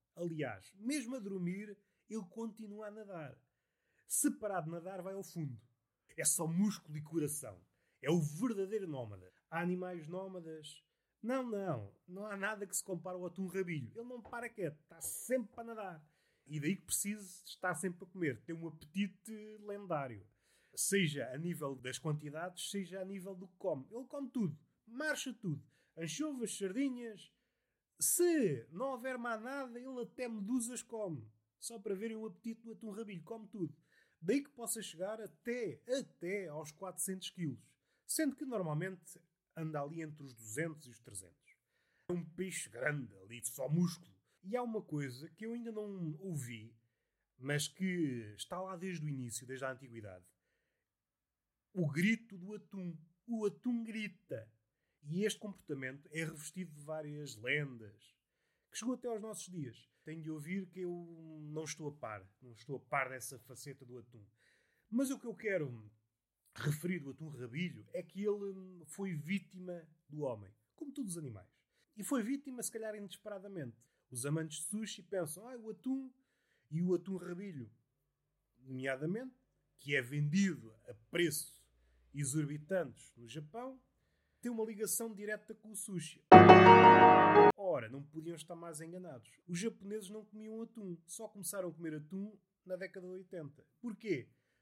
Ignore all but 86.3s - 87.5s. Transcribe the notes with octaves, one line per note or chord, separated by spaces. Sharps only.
G#1 G#2 F3 F#4 F#5
F#4 F#5
A#4 A#5
A#4 A#5
A#4 A#5
G#4 G#5